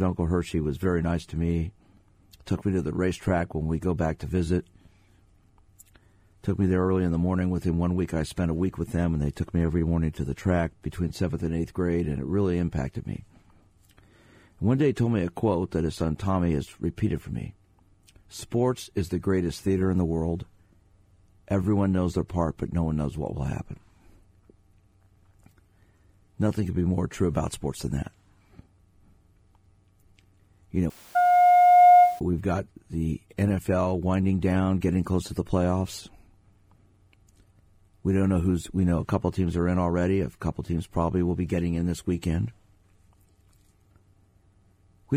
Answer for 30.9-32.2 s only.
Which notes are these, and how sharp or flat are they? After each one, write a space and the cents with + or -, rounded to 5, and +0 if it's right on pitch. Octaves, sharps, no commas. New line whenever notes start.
F5 +40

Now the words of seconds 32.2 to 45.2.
we've got the NFL winding down, getting close to the playoffs. We don't know who's, we know a couple teams are in already. A couple teams probably will be getting in this weekend. We